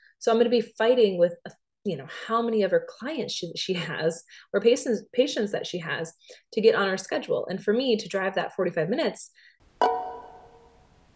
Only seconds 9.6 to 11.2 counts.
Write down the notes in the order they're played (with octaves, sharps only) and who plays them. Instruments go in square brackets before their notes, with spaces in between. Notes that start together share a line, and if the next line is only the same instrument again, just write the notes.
[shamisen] A#4 F#5 B5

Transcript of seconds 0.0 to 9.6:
so I'm going to be fighting with you know how many of her clients she, she has or patients patients that she has to get on her schedule and for me to drive that 45 minutes